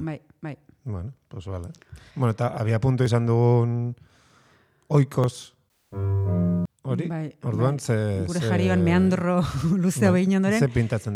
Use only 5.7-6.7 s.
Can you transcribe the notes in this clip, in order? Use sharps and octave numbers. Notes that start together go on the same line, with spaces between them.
G2
F2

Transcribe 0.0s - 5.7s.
Bai, bai. Bueno, pues vale. Bueno, eta abia punto izan dugun oikos